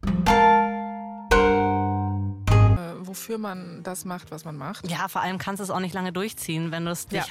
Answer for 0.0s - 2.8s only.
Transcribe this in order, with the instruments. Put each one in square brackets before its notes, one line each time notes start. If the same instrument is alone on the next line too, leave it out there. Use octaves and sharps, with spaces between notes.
[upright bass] F3 G3
[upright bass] G#3 [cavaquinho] A#4 F5 A5
[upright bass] G2 [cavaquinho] A#4 C5 F#5
[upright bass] G#1 F#2 [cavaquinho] G#4 D#5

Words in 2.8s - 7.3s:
wofür man das macht, was man macht. Ja, vor allem kannst du es auch nicht lange durchziehen, wenn du es dich Ja,